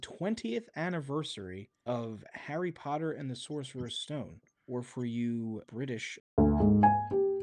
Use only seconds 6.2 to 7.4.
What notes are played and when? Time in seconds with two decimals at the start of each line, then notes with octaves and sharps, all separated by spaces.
6.38 D2
6.60 G#2
6.83 G#5
7.11 G4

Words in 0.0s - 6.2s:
20th anniversary of Harry Potter and the Sorcerer's Stone, or for you British